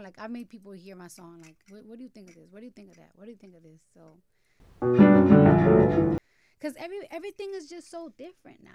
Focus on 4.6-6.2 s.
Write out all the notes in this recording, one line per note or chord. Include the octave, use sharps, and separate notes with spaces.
B2
G3 B3 D4
F#2
D3 G3
A#1
A#2 F#3 A3
G1
E3